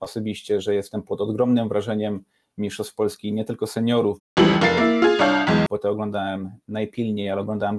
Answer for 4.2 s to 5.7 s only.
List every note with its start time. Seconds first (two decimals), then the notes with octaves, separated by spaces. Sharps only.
4.37 F1 C#2 E3 F3 G3 F#7
4.61 F1 A#4 F5 A6 C7
4.77 A#3 E4
5.02 F4 G#4
5.19 C2 D4 C#5 F5 G6
5.47 B1 E2 G#3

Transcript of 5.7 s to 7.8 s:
bo to oglądałem najpilniej, ale oglądałem